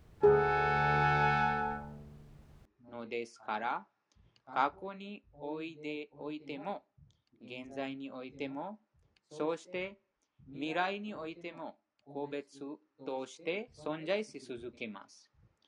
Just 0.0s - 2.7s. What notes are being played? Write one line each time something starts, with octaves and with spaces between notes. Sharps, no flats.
D2 G#4 A4 F#5 G#5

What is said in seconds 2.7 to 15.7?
のですから、過去においでおいても、現在においても、そして未来においても個別として存在し続けます。